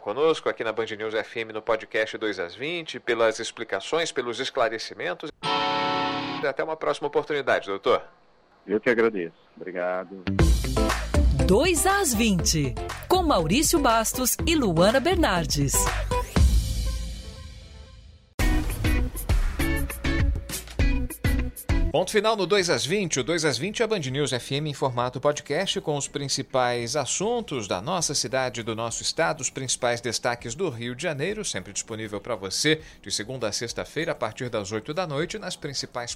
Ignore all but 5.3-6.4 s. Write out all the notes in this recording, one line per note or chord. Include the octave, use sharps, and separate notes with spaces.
D#3 C#4 F#4 A4 A#5 B5 G7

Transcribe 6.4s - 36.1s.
e até uma próxima oportunidade, doutor. Eu que agradeço. Obrigado. 2 às 20, com Maurício Bastos e Luana Bernardes. Ponto final no 2 às 20. O 2 às 20 é a Band News FM em formato podcast com os principais assuntos da nossa cidade, do nosso estado, os principais destaques do Rio de Janeiro, sempre disponível para você de segunda a sexta-feira a partir das 8 da noite nas principais